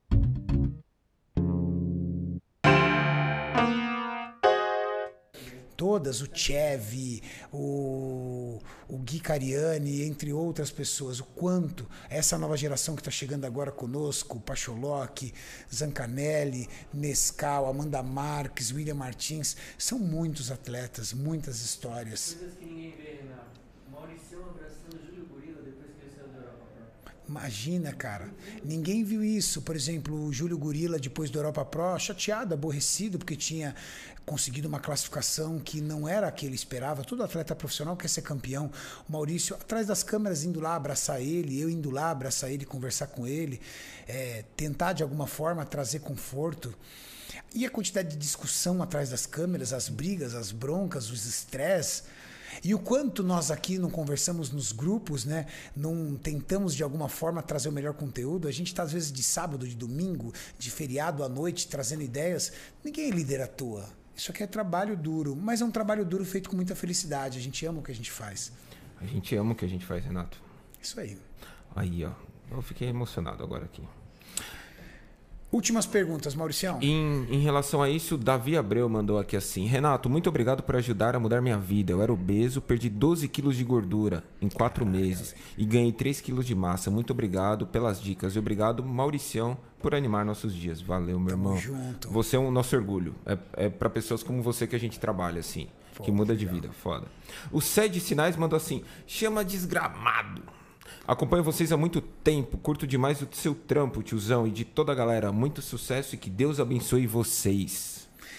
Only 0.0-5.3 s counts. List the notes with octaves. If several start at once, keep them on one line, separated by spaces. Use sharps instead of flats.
F#1 A2
B2
G2
C#2 C3
D#3
F2 C#3 F3
D2 F3 G4 C6 E7
A#3 B3
F#4 G#4 C5 D#5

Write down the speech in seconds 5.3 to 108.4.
Todas, o Chev, o, o Gui Cariani, entre outras pessoas, o quanto essa nova geração que está chegando agora conosco, Pacholoc, Zancanelli, Nescau, Amanda Marques, William Martins, são muitos atletas, muitas histórias. Coisas que ninguém vê, Renato. Abraçando Júlio Gorila depois que ele saiu da Europa. Imagina, cara. Ninguém viu isso. Por exemplo, o Júlio Gorila, depois da Europa Pro, chateado, aborrecido, porque tinha conseguido uma classificação que não era a que ele esperava. Todo atleta profissional quer ser campeão. O Maurício, atrás das câmeras, indo lá abraçar ele, eu indo lá abraçar ele, conversar com ele, é, tentar de alguma forma trazer conforto. E a quantidade de discussão atrás das câmeras, as brigas, as broncas, os estresses. E o quanto nós aqui não conversamos nos grupos, né? Não tentamos de alguma forma trazer o melhor conteúdo. A gente está às vezes de sábado, de domingo, de feriado à noite, trazendo ideias. Ninguém é líder à toa. Isso aqui é trabalho duro, mas é um trabalho duro feito com muita felicidade. A gente ama o que a gente faz. A gente ama o que a gente faz, Renato. Isso aí. Aí, ó. Eu fiquei emocionado agora aqui. Últimas perguntas, Mauricião. Em, em relação a isso, Davi Abreu mandou aqui assim: Renato, muito obrigado por ajudar a mudar minha vida. Eu era obeso, perdi 12 quilos de gordura em 4 meses e ganhei 3 quilos de massa. Muito obrigado pelas dicas e obrigado, Mauricião, por animar nossos dias. Valeu, meu Tamo irmão. junto. Você é o nosso orgulho. É, é para pessoas como você que a gente trabalha, assim. que muda de vida. Foda. O Sede Sinais mandou assim: chama desgramado. Acompanho vocês há muito tempo, curto demais o seu trampo, tiozão, e de toda a galera. Muito sucesso e que Deus abençoe vocês.